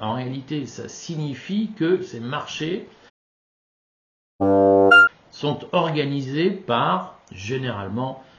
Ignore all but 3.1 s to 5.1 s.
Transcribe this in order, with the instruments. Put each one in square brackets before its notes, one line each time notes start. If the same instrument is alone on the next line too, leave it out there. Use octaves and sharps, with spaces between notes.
[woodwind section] G2
F6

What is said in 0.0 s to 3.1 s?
En réalité, ça signifie que ces marchés